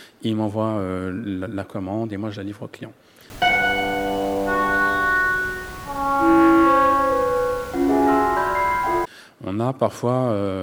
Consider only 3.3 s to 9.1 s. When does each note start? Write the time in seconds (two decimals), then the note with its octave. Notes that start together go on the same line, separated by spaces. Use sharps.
3.42 G2 F#5
4.48 F#4
5.88 C#4
6.20 E4
6.65 C5
7.10 B4
7.74 C#4 F4 F#5
7.87 F#4 G#4 E5 F#5 G#5
8.07 A5 C6 E6 F6 A#6
8.36 D5 B5 F6 G6 G#6
8.55 B5 G#6 C7
8.83 F4 A4 E5 F#5 G5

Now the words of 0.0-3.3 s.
Il m'envoie la, la commande et moi je la livre au client.